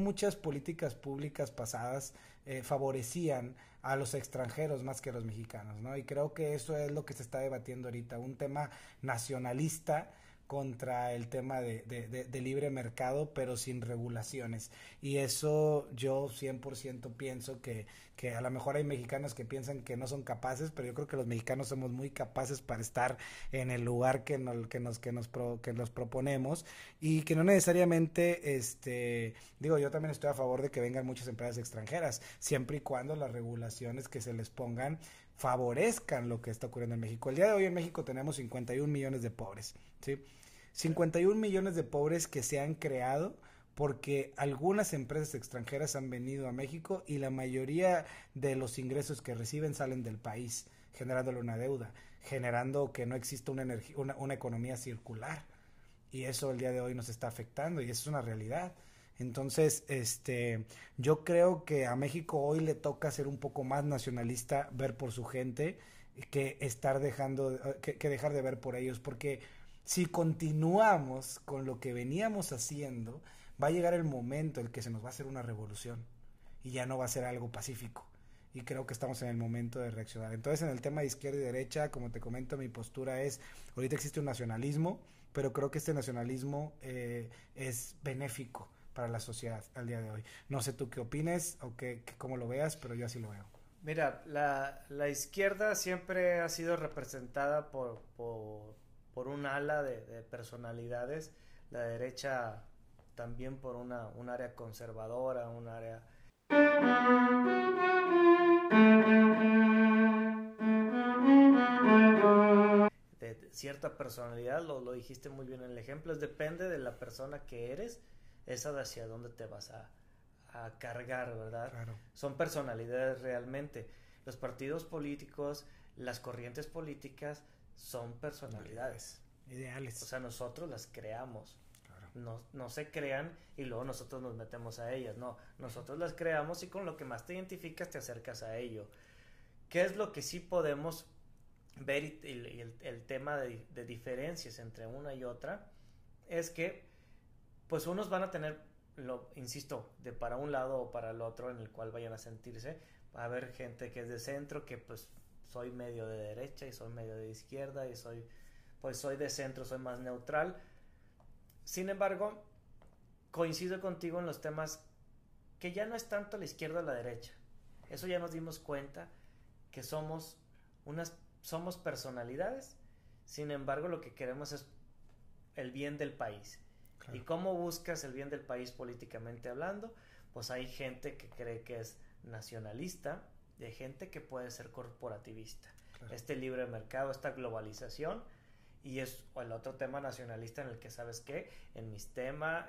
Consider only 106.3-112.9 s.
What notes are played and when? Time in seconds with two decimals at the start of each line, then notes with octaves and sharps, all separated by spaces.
106.51 D4
106.82 B3
107.45 F#4
107.77 F#4
108.08 F4
108.71 A3
109.03 A3
109.34 A3
110.60 A3
110.92 B3
111.23 C#4
111.54 B3
111.86 A3
112.17 G#3